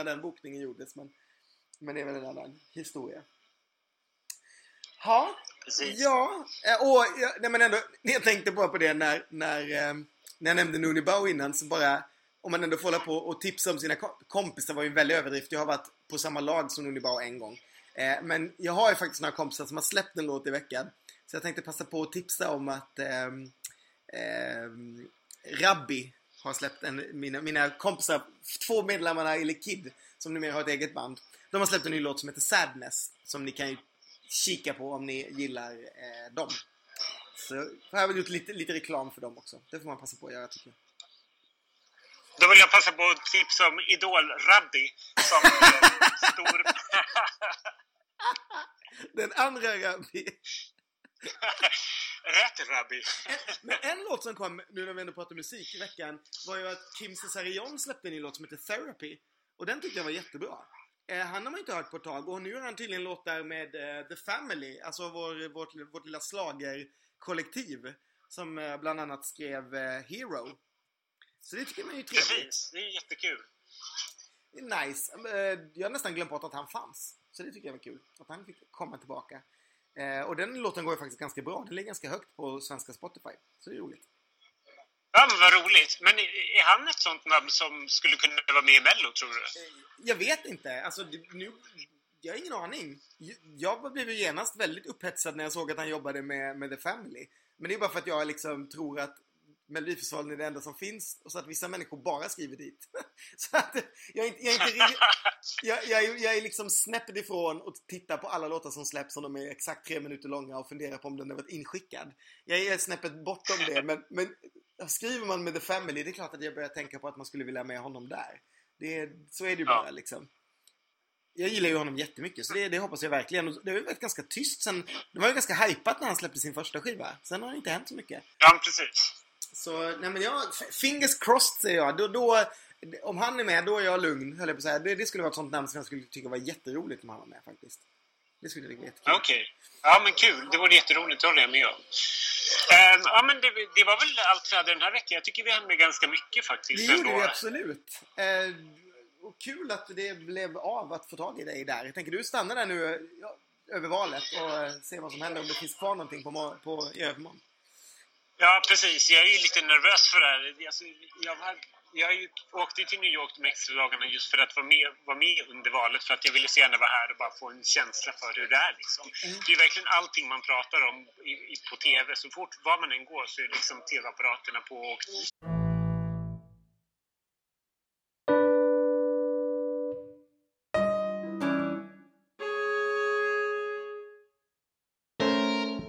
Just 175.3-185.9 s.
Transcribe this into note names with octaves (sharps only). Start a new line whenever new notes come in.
A1 E3
D4 B4 D5
G3 D4 F4 D#5
E4 B4
E3 C#4 D4
G#4 C#5
A3 C#4 A#4 C5